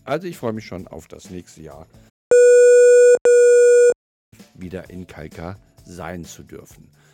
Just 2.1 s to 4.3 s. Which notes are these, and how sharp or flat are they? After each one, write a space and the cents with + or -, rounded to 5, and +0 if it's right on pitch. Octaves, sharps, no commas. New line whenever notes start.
B4 -20
B4 -35